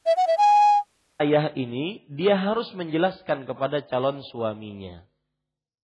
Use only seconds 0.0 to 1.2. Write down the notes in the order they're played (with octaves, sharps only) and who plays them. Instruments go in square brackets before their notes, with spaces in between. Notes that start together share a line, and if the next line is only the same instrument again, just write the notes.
[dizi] E5
F#5
E5
G#5